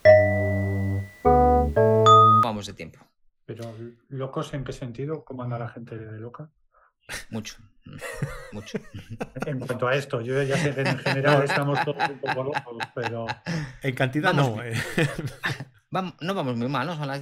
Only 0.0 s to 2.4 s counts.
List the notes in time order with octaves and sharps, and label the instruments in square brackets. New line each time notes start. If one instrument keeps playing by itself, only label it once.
[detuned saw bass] G2 [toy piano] D#5 E5 F#5 [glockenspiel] B6
[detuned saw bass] D2 [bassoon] B3 [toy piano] G#4
[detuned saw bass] A2 [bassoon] A3 [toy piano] D5
[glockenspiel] D#6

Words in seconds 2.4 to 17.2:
vamos de tiempo? Pero locos en qué sentido? ¿Cómo anda la gente de loca? Mucho, mucho. En cuanto a esto, yo ya sé que en general estamos todos un poco locos, pero. En cantidad no. Eh. no vamos muy mal, ¿no? Son las